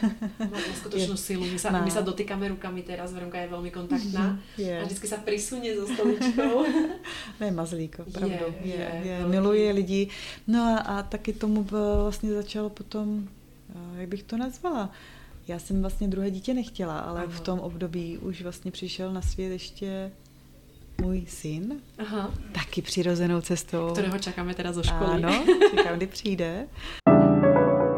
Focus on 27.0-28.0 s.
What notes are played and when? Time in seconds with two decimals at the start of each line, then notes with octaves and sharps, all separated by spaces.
27.06 E2 C#3 G3 D4 E5
27.43 C#5
27.56 B4
27.67 C#5
27.80 B4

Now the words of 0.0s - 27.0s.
Má skutočnú silu. My sa, Má. my sa dotýkame rukami teraz, Veronka je veľmi kontaktná. Je. A vždycky sa prisunie so stoličkou. Ne, mazlík, opravdu. Je, Je, je, je, miluje lidi. No a, a taky tomu vlastně začalo potom, jak bych to nazvala, já jsem vlastně druhé dítě nechtěla, ale Ano. v tom období už vlastně přišel na svět ještě můj syn, Aha. taky přirozenou cestou. Kterého čekáme teda zo školy. Ano, čekám, kdy přijde.